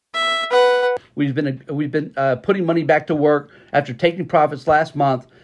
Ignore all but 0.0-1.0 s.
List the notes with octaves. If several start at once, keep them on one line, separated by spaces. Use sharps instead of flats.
E5
B4 F#5